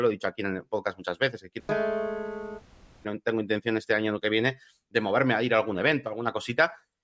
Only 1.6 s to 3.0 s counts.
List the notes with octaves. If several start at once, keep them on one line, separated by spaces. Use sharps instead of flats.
G#3 A3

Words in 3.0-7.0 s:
no tengo intención este año que viene de moverme a ir a algún evento, alguna cosita,